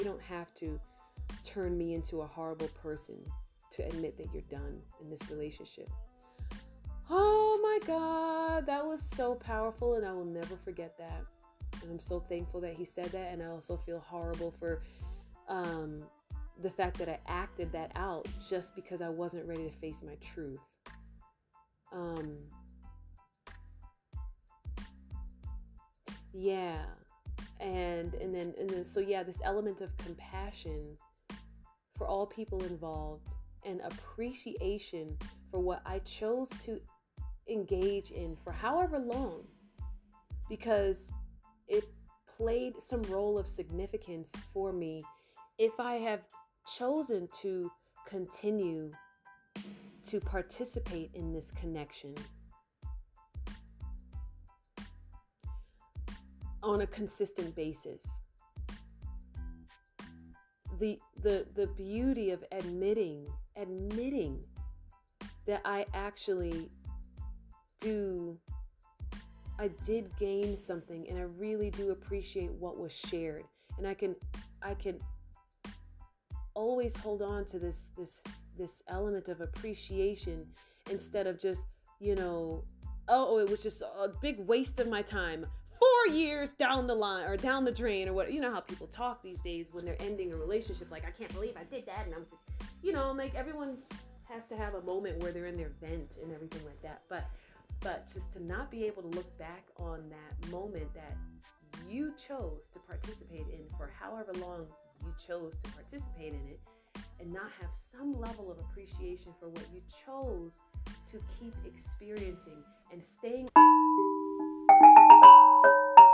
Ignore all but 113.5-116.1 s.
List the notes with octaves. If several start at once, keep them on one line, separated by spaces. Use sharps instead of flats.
D#4 B5
G4
D#4
G5
D#4 G#5
A5
A#5
C#5 B5
C#5
A#5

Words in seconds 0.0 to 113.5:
don't have to turn me into a horrible person to admit that you're done in this relationship. Oh my God, that was so powerful, and I will never forget that. And I'm so thankful that he said that, and I also feel horrible for um, the fact that I acted that out just because I wasn't ready to face my truth. Um, yeah, and and then and then so yeah, this element of compassion for all people involved and appreciation for what I chose to engage in for however long because it played some role of significance for me if I have chosen to continue to participate in this connection on a consistent basis. The, the, the beauty of admitting admitting that I actually do I did gain something and I really do appreciate what was shared and I can I can always hold on to this this this element of appreciation instead of just you know oh it was just a big waste of my time four years down the line or down the drain or what you know how people talk these days when they're ending a relationship like i can't believe i did that and i'm just you know, like everyone has to have a moment where they're in their vent and everything like that. But but just to not be able to look back on that moment that you chose to participate in for however long you chose to participate in it and not have some level of appreciation for what you chose to keep experiencing and staying